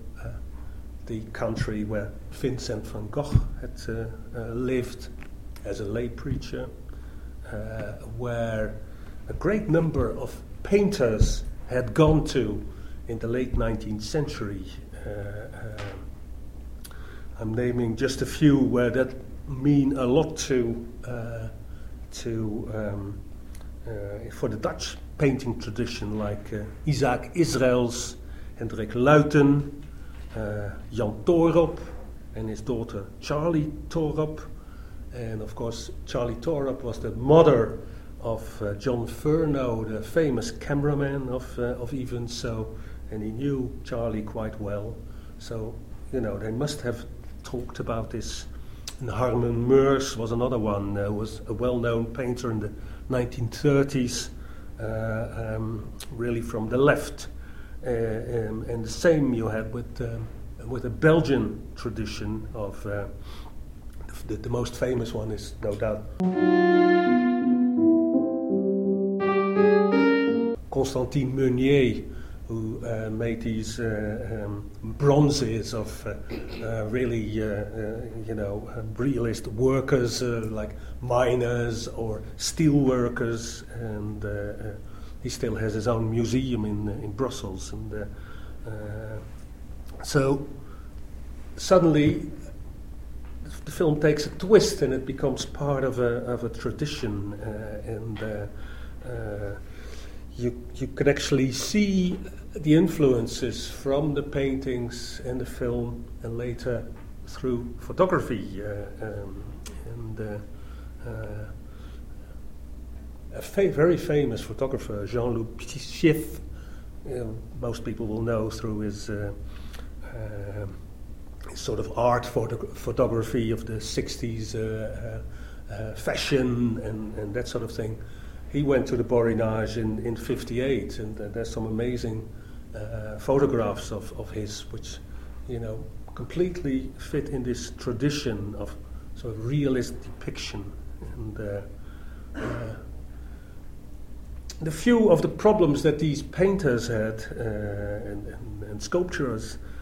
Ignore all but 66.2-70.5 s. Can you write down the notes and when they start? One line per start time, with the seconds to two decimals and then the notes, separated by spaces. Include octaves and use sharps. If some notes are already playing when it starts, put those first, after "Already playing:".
Already playing: F#3
66.35 D#4 F4
66.71 D#4
67.06 B3
67.42 B3
67.77 E4
68.13 C4
68.50 G3
68.85 G3
69.20 G3 G4
69.56 G3 G#4
69.92 C#4 A#4
70.27 A#3